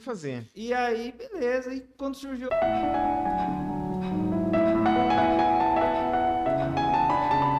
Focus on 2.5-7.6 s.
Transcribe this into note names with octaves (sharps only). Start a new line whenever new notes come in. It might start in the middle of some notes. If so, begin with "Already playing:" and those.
E5
A2 F#5
D4
G#5
D4
F#3 G#5
D3
F#3
F#3
G#2
E4
A2 E5
A2
F#5
B3
G#5
E4 F#5
E4 G#5
E4 A5
E5
B3 F#5
E4
F#5
E4
C#3 E5
F#5
E2
G#5
E3
A5
D4 B5
C#3 A5
B5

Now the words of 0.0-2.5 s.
fazer. E aí, beleza, e quando surgiu